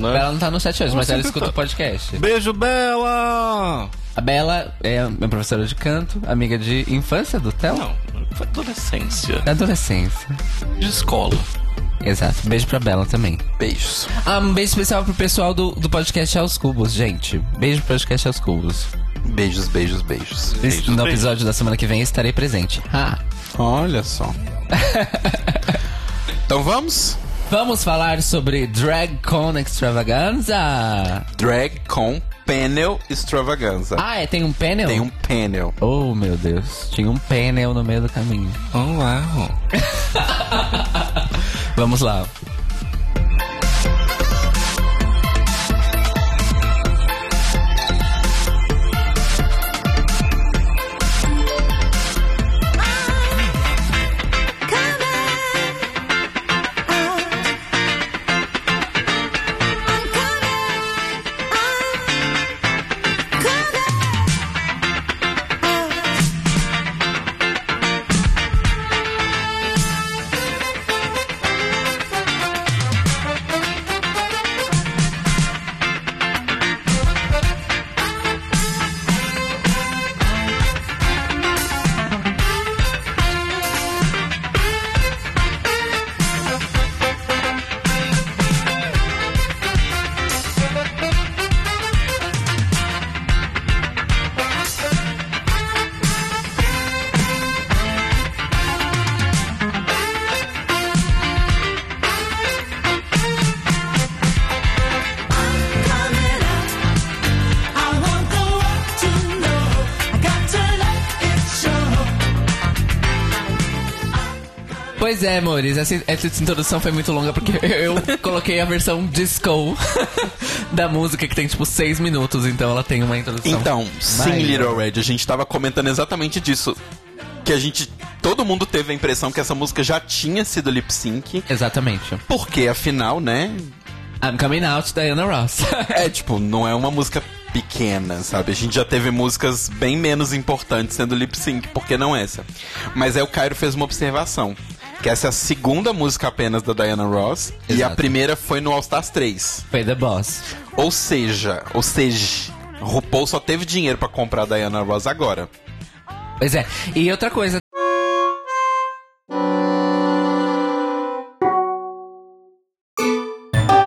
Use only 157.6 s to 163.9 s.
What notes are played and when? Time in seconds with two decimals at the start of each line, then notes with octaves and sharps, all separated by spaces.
157.75 F4 C#5
158.46 C5
159.31 F#3 C4 D4 B4
161.42 F#4
162.97 B3 A4 D6
163.53 B1 A2 A6
163.69 G4